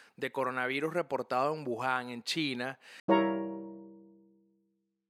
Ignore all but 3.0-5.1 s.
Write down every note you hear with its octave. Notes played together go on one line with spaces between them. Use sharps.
G3 E4 A#4 C#5 F5 A#5